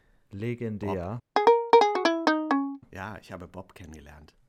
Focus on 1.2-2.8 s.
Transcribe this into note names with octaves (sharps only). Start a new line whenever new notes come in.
G#4
A#4
A#4
G#4
F#4
E4
D#4
C#4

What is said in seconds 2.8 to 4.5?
Bob, ja, ich habe Bob kennengelernt.